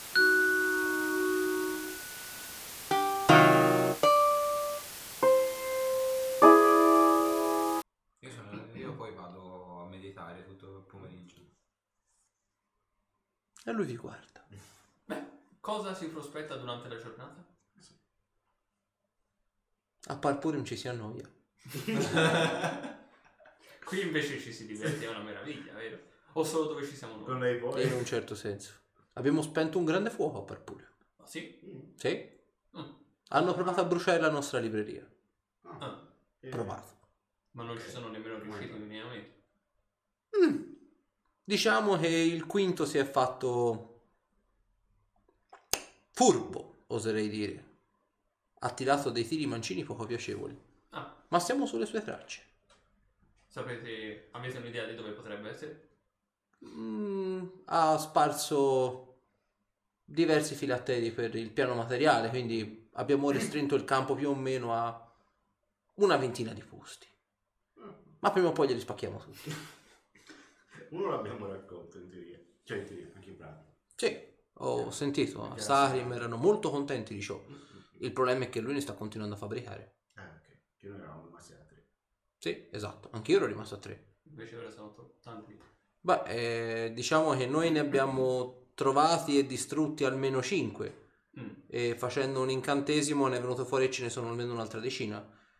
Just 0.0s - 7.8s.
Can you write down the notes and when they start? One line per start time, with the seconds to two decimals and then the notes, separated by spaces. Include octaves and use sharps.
0.16 D#4 F#4 F#6
2.91 G4
3.29 C3 D#3 F#3 D#4 F4
4.03 D5
5.23 C5
6.42 E4 G#4 D5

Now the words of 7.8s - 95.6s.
Io, sono- io poi vado a meditare tutto il pomeriggio. E lui vi guarda. Beh, cosa si prospetta durante la giornata? A par pure non ci si annoia. Qui invece ci si diverte, è una meraviglia, vero? O solo dove ci siamo Con noi? lei poi. In un certo senso. Abbiamo spento un grande fuoco a par pure. Ah, sì? Mm. Sì? Mm. Hanno provato a bruciare la nostra libreria. Ah, Eh, Provato. ma non ci sono nemmeno riusciti minimamente. Diciamo che il quinto si è fatto furbo, oserei dire. Ha tirato dei tiri mancini poco piacevoli. Ah, Ma siamo sulle sue tracce. sapete, avete un'idea di dove potrebbe essere? Mm, ha sparso diversi filatteri per il piano materiale, quindi abbiamo restrinto il campo più o meno a una ventina di posti. Ma prima o poi glieli spacchiamo tutti. Uno l'abbiamo raccolto in teoria. Cioè in teoria, anche in pratica. Sì, ho sentito, a Sarim erano molto contenti di ciò. Il problema è che lui ne sta continuando a fabbricare. Ah, ok. Che noi eravamo rimasti a tre. Sì, esatto, anch'io ero rimasto a tre. Invece ora sono tanti. Beh, eh, diciamo che noi ne abbiamo trovati e distrutti almeno cinque. Mm. e facendo un incantesimo ne è venuto fuori e ce ne sono almeno un'altra decina.